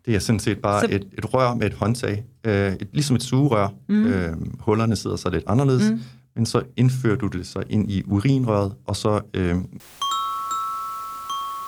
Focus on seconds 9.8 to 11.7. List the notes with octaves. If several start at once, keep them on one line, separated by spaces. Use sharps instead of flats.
C#6
E6
E6
C#6